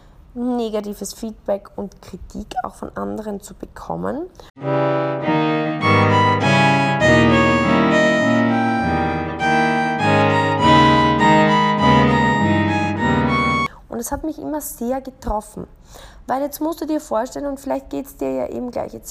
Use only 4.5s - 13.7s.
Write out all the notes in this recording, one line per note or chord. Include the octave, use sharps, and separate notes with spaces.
C#3 E3 G3
D#3 A#3 D#4
G#2 D#3 G3 B3 C#6
B5
C#3 G3 C#4 E4 G#5
E2 B2 A#3 D#4 D#5
C#5
D#3 G3 A#3 C#4 E4
D#5
A#2 A#3 C#4 E4
G5
E2 D#3 G3
D#3 A#3 E4 G5
G#2 D#3 G#3 C#4 G#5
A#5
D#2 C#3 G#3 D#4 B5
D#3 G#3 D#4 A#5
B5
D#2 C#3 G#3 B3 B5
A#5
G2 E3 G#3 D#4
G#5
D#2 C#3 G3 B3 A#5
C#6